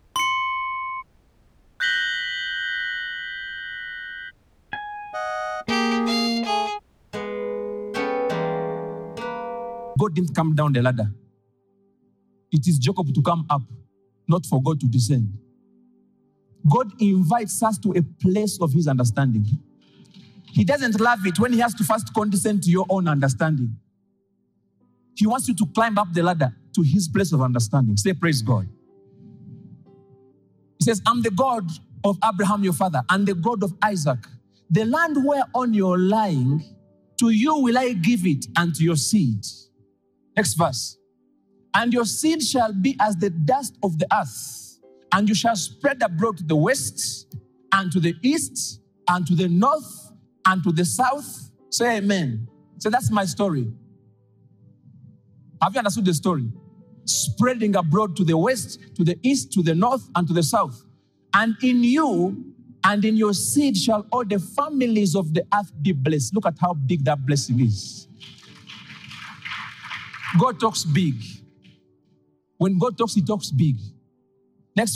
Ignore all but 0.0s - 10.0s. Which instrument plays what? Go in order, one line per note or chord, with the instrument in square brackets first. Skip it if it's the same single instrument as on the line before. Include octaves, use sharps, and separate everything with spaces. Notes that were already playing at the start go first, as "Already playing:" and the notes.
[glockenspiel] C6 C#7
[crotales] F#6 G6 A#6 B6 F#7 G7
[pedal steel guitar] G#5
[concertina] D#5 F#5
[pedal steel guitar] A#3 [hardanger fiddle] G4 [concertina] G#4
[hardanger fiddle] F5
[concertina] A3 [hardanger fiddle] G#4
[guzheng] G#3 B3
B3 C#4 A4 C#5 E5 G5
E3 G3 G#3 A#3 F4
A#3 B4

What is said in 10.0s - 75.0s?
God didn't come down the ladder. It is Jacob to come up, not for God to descend. God invites us to a place of his understanding. He doesn't love it when he has to first condescend to your own understanding. He wants you to climb up the ladder to his place of understanding. Say, Praise God. He says, I'm the God of Abraham, your father, and the God of Isaac. The land whereon you're lying, to you will I give it, and to your seed. Next verse. And your seed shall be as the dust of the earth, and you shall spread abroad to the west, and to the east, and to the north, and to the south. Say amen. So that's my story. Have you understood the story? Spreading abroad to the west, to the east, to the north, and to the south. And in you and in your seed shall all the families of the earth be blessed. Look at how big that blessing is. God talks big. When God talks, He talks big. Next